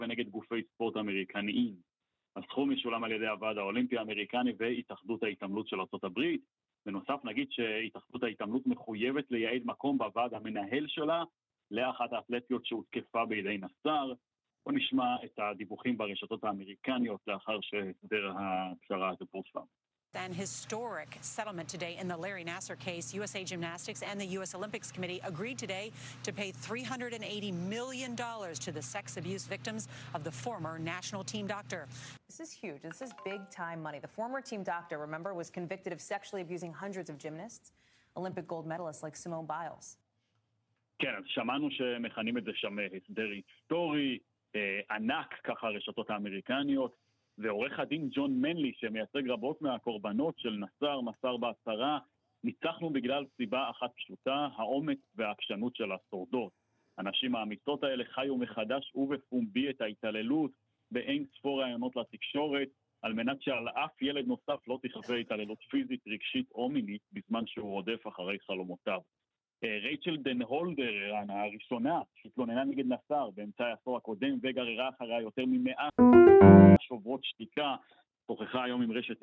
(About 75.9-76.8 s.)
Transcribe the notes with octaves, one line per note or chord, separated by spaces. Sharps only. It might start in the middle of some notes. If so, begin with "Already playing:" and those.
B3
F4
G4
G2 F3